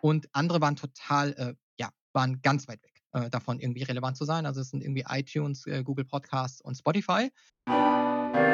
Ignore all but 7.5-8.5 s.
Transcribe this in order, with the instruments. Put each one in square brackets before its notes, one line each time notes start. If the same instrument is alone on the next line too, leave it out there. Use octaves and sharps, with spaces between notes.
[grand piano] B2 B3 D4 [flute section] G5 B5
[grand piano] C3 D#3 B3 [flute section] D5 F5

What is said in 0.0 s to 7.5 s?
Und andere waren total, äh, ja, waren ganz weit weg äh, davon, irgendwie relevant zu sein. Also es sind irgendwie iTunes, äh, Google Podcasts und Spotify